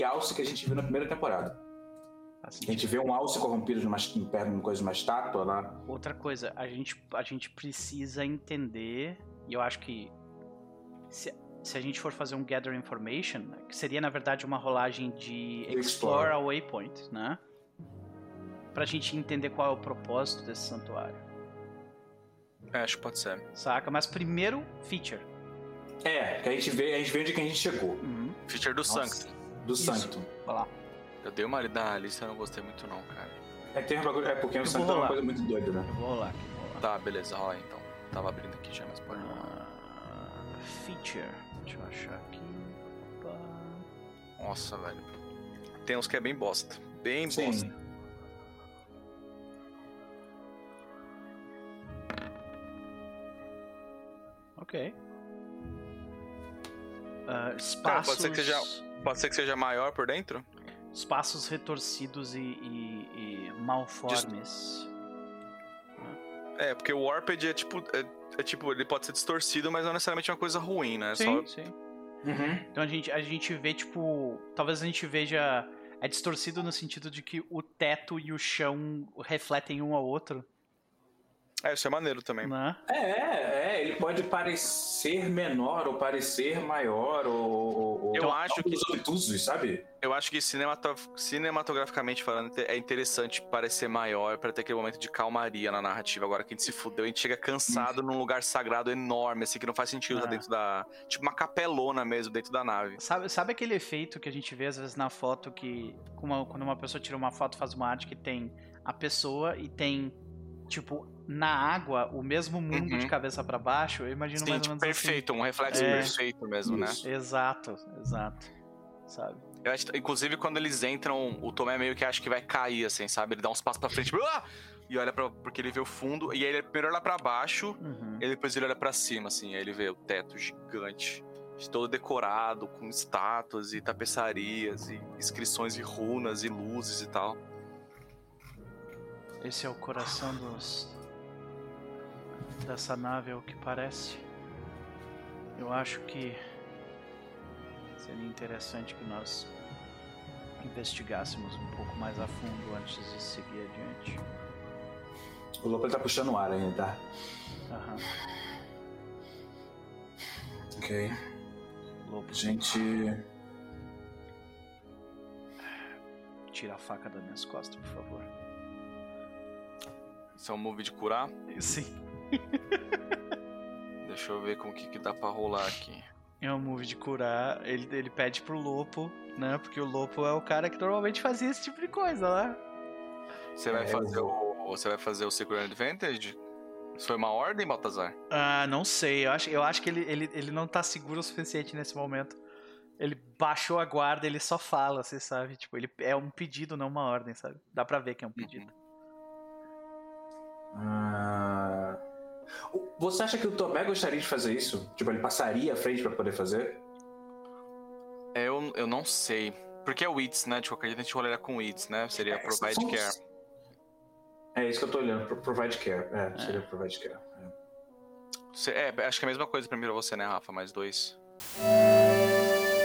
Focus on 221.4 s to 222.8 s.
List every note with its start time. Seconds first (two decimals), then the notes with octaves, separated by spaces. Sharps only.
221.59 A2 G3 E5
222.09 D5